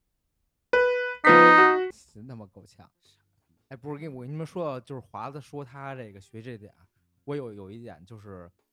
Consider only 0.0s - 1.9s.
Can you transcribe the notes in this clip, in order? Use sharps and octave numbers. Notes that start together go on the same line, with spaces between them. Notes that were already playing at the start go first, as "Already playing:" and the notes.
B4
F3 B3 D#4 B6
F#4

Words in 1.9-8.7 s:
真他妈够呛！哎，不是跟我跟你们说，就是华子说他这个学这点啊，我有有一点就是，